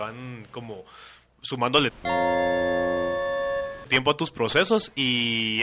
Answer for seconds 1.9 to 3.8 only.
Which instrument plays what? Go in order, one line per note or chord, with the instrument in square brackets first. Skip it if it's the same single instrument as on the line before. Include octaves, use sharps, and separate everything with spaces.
[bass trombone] F2 [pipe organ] C#5 A6 [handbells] F5 A#5